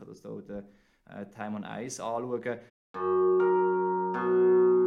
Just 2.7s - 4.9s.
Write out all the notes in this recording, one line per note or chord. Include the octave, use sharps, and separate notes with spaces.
F#2
A#4
B2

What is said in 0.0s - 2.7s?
kann das auch äh, Time on Ice anschauen.